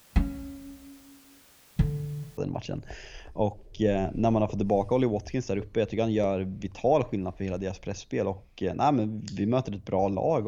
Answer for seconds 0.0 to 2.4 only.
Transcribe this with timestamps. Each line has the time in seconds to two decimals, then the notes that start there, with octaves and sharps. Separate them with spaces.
0.16 C#4
1.79 D3